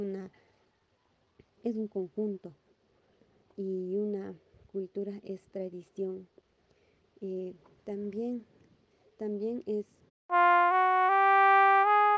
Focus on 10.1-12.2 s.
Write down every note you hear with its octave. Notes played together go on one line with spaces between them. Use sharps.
F4
F#4
G4
G#4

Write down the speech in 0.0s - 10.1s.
una, es un conjunto y una cultura es tradición. Eh, también también es